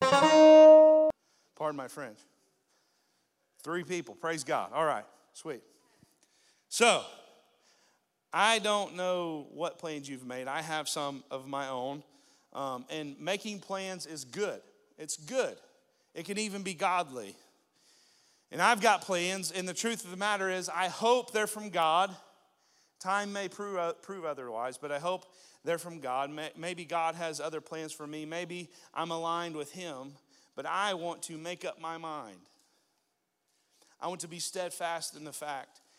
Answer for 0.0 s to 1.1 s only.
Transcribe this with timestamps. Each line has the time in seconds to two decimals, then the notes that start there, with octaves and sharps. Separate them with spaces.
0.02 C4
0.12 C#4
0.22 D#4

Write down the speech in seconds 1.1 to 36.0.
Pardon my French. Three people. Praise God. All right. Sweet. So, I don't know what plans you've made. I have some of my own. Um, and making plans is good. It's good. It can even be godly. And I've got plans, and the truth of the matter is, I hope they're from God. Time may prove, uh, prove otherwise, but I hope they're from God. Maybe God has other plans for me. Maybe I'm aligned with Him, but I want to make up my mind. I want to be steadfast in the fact